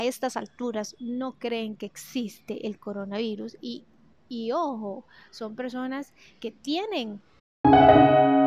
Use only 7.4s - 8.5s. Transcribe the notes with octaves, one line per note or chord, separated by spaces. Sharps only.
C#3 G#5
F#5
E5
D#5 F#5
C#3